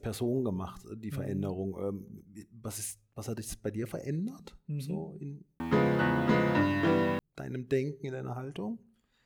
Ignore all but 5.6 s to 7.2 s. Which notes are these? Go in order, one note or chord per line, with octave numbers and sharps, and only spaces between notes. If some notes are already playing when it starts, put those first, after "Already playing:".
Already playing: E2
C#3 F3 G#3 B3
E2 F#6
C#3 F3 G#3 B3
G2
E3 G3 B3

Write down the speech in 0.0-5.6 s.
Person gemacht, die mhm. Veränderung. Ähm, was, ist, was hat sich bei dir verändert, mhm. so in